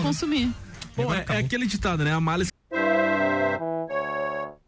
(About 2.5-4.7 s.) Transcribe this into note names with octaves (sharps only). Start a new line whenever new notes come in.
G2 E4 C5 E5
C3
E3
D2 C#5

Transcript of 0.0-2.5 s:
consumir. Bom, é, é aquele ditado, né? A males